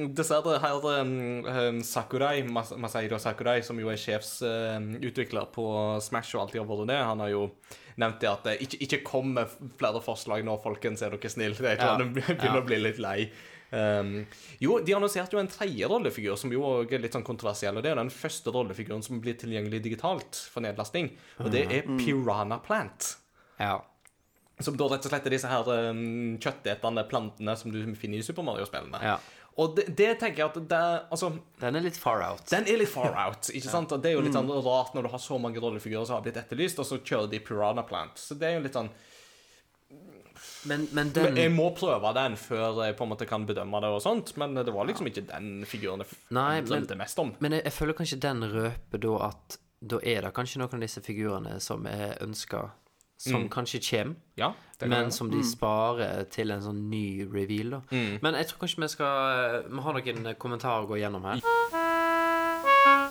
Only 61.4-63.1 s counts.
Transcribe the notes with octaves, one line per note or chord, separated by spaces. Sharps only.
A#4
E4
C#5
C#4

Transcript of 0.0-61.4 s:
dessverre her um, um, Sakurai, Masairo Sakurai, som jo er sjefsutvikler på Smash og alltid har vært det, han har jo nevnt det at det ikke, ikke kom med flere forslag nå, folkens, er dere snille. Jeg tror Ja. han begynner Ja. å bli litt lei. Um, jo, de annonserte jo en tredje rollefigur som jo også er litt sånn kontroversiell. Og det er den første rollefiguren som blir tilgjengelig digitalt for nedlasting. Og det er Piranha Plant. Ja. Som da rett og slett er disse her um, kjøttetende plantene som du finner i Super Mario-spillene. Ja. Og det, det tenker jeg at det Altså, Den er litt far out. den er litt far out, ikke sant? Og det er jo litt sånn rart når du har så mange rollefigurer som har blitt etterlyst, og så kjører de Piranha Plant. Så det er jo litt sånn Men, men Men den Jeg må prøve den før jeg på en måte kan bedømme det og sånt, men det var liksom ikke den figuren jeg Nei, men- drømte mest om. Men jeg, jeg føler kanskje den røper da at da er det kanskje noen av disse figurene som er ønska, som kanskje kommer, Ja, det kan men være. som de sparer til en sånn ny reveal, da. Men jeg tror kanskje vi skal Vi har noen kommentarer å gå gjennom her.